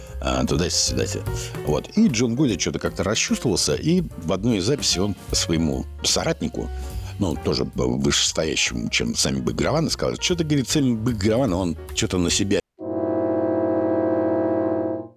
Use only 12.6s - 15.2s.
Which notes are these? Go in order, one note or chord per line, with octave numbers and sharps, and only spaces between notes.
G2 A#2 D#4 E4 F#4 C5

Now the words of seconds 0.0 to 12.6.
а, туда-сюда. Вот. И Джон Годи что-то как-то расчувствовался, и в одной из записей он своему соратнику, ну, тоже вышестоящему, чем сами Бэкграваны, сказал, что-то, говорит, цель Бэкгравана, он что-то на себя